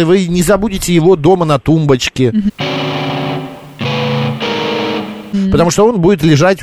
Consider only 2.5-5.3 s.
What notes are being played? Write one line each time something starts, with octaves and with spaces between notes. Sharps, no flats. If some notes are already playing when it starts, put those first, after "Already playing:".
D3 C4 C#4 F#4 D5
A2 C#3 B4
G#3 A3 D#4 A#4 B4 D5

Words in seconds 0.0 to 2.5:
и вы не забудете его дома на тумбочке,